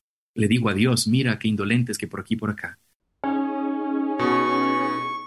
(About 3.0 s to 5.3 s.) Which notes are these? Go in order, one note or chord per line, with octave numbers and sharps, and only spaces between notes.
C#4 D#4 G#4
B2 B3 C#6